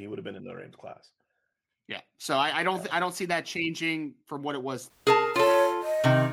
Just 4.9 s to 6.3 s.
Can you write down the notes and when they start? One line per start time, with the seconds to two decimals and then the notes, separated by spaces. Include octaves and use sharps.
5.07 G#4 A#4 A5
5.36 F4 A4 C#5
5.82 D#5
6.04 C3 D#3